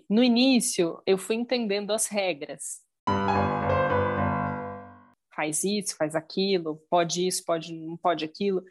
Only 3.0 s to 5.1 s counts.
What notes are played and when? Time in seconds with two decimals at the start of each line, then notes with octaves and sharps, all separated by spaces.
3.07 G2 B5
3.28 G#5
3.35 G1
3.62 G1
3.69 C5
3.90 G1 B4
4.18 G1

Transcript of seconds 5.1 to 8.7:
Faz isso, faz aquilo, pode isso, pode não pode aquilo.